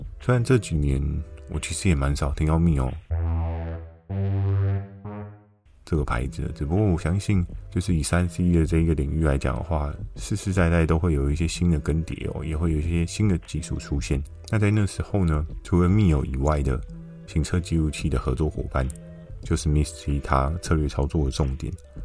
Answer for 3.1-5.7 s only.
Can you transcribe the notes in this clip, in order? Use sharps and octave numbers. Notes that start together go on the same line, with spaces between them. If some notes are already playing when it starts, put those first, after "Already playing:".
Already playing: E2
G2
G#2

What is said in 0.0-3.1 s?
虽然这几年。我其实也蛮少听到 Mio